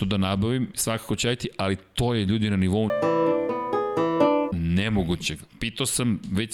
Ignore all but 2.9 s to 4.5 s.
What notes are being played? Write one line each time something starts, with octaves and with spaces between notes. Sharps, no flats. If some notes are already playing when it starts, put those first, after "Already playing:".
Already playing: C5 D5
E3
D4
B3
G#4
E3
D4